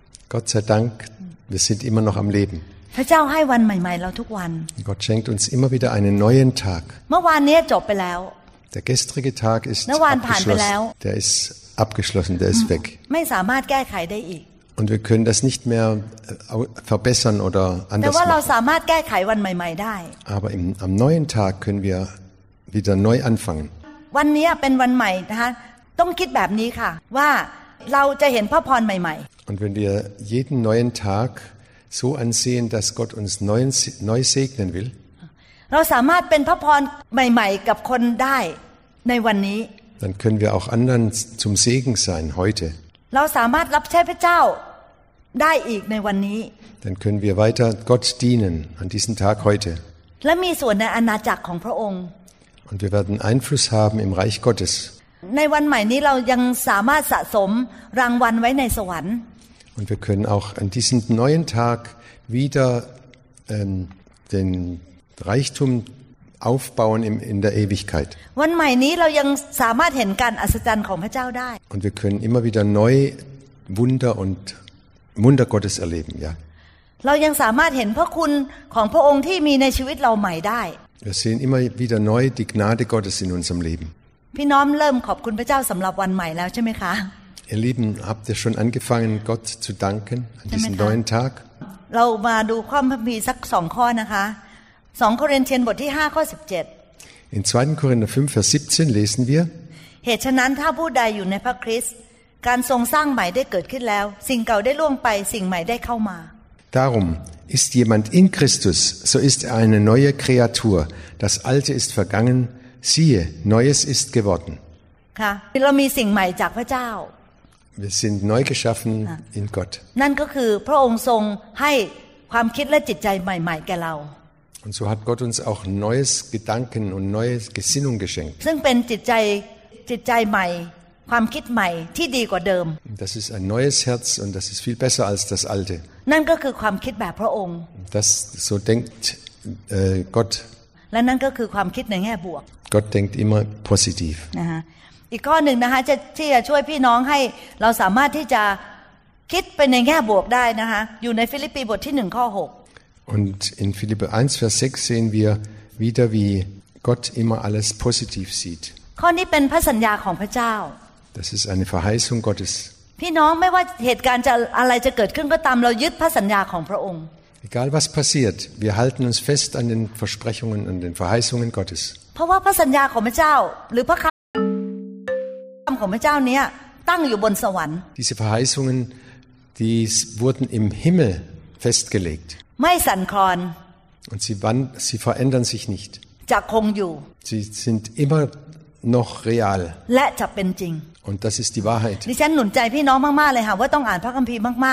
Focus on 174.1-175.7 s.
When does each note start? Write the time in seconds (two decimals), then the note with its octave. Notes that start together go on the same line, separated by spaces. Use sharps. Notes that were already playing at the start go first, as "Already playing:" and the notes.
174.35 G3 C4 A4
175.08 C5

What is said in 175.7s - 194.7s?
Diese Verheißungen, die wurden im Himmel festgelegt. Und sie, sie verändern sich nicht. Sie sind immer noch real. Und das ist die Wahrheit.